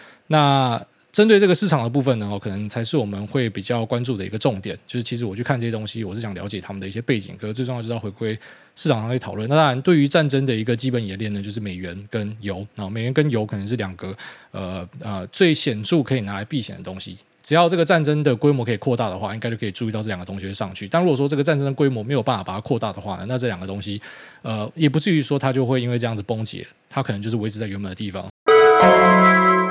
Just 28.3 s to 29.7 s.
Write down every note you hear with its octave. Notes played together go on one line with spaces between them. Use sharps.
E4 A4 F#5
F#3 C5 D#5 F5 A#5 C6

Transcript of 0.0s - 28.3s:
那。针对这个市场的部分呢，可能才是我们会比较关注的一个重点。就是其实我去看这些东西，我是想了解他们的一些背景，可是最重要就是要回归市场上去讨论。那当然，对于战争的一个基本演练呢，就是美元跟油啊，美元跟油可能是两个呃呃最显著可以拿来避险的东西。只要这个战争的规模可以扩大的话，应该就可以注意到这两个东西上去。但如果说这个战争的规模没有办法把它扩大的话，那这两个东西，呃，也不至于说它就会因为这样子崩解，它可能就是维持在原本的地方。